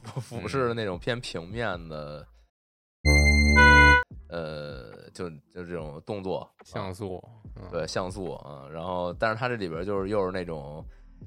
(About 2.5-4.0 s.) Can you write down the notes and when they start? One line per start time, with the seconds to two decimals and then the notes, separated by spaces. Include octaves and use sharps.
3.04 D2 C7
3.57 B4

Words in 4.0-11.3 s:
呃，就就这种动作像素，嗯，对像素啊，然后但是它这里边就是又是那种